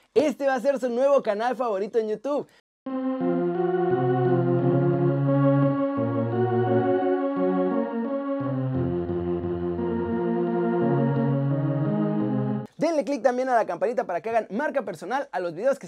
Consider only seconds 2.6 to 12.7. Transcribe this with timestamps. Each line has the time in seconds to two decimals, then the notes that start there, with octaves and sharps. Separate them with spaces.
2.86 C4
3.20 F3
3.55 F#4
3.90 C3
4.25 F3
4.59 C#3
4.93 C#3
5.28 C#4
5.62 C#4
5.97 A#2
6.32 F#4
6.67 C#4
7.01 C#4
7.36 F#3
7.71 A#3
8.05 C#4
8.40 C3
8.75 F2
9.09 F2
9.43 F2
9.78 A#3
10.12 F3
10.47 A#3
10.81 C#3
11.16 C#3
11.51 D#3
11.85 G#3
12.20 C3